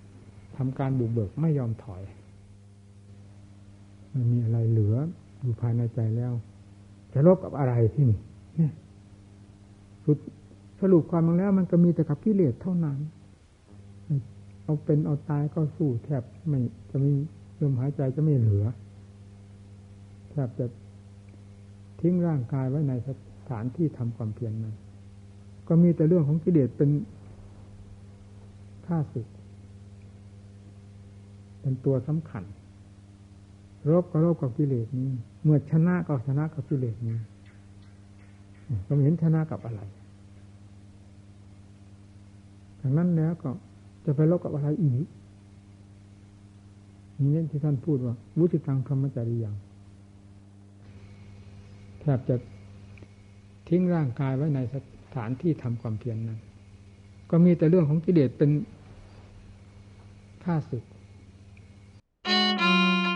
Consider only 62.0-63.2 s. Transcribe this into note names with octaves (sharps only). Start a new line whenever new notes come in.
G#3 F#4
F#3 F4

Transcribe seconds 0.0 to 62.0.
ทำการบุกเบิกไม่ยอมถอยมันมีอะไรเหลืออยู่ภายในใจแล้วจะลบกับอะไรที่นี่เนี่ยสุดสรุปความมาแล้ว มันก็มีแต่กับกิเลสเท่านั้นเอาเป็นเอาตายก็สู้แทบไม่จะมีลมหายใจจะไม่เหลือแทบจะทิ้งร่างกายไว้ในสถานที่ทำความเพียรนั้นก็มีแต่เรื่องของกิเลสเป็นข้าศึกเป็นตัวสำคัญรบก็รบกับกิเลสนี้เมื่อชนะก็ชนะกับกิเลสนี้ก็เห็นชนะกับอะไรดังนั้นแล้วก็จะไปรบกับอะไรอีกนี่ที่ท่านพูดว่าวุติตังธรรมจริยังแทบจะทิ้งร่างกายไว้ในสถานที่ทำความเพียรนนั้นก็มีแต่เรื่องของกิเลสเป็นข้าศึก